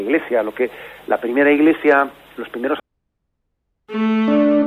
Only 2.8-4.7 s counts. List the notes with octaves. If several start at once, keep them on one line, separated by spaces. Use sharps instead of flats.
A3
D4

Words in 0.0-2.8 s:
Iglesia, lo que la primera Iglesia, los primeros